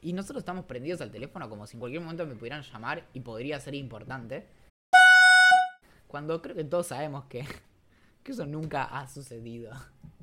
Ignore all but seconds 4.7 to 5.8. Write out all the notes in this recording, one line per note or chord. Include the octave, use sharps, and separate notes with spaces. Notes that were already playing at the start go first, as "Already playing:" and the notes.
F#5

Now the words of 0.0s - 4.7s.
Y nosotros estamos prendidos al teléfono como si en cualquier momento me pudieran llamar y podría ser importante.